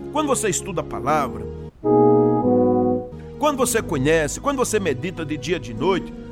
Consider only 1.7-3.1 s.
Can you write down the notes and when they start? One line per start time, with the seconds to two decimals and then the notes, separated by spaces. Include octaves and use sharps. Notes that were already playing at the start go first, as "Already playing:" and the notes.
1.84 B2 A#3 D#4 G#4
2.41 G#2 F#3 B3 F#4 B4